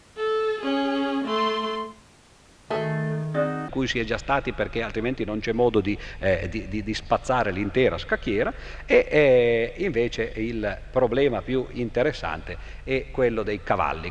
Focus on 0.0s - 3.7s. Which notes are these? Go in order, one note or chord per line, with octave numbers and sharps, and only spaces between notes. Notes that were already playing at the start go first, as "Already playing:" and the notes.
A4
C#4 G#4
A3 C6
D#3 A3 F#4 G#4 A4 E5
C4 D#4 F#4 G#4 D5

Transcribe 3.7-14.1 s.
cui si è già stati perché altrimenti non c'è modo di, eh, di, di, di spazzare l'intera scacchiera e eh, invece il problema più interessante è quello dei cavalli.